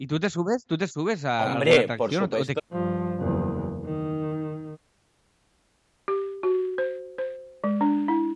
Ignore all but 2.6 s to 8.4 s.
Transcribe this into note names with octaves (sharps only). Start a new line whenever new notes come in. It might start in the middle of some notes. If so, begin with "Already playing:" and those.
G2 F3
F#1 E2
D#3
G4
F#4
C5
C5
G#3
D4
E4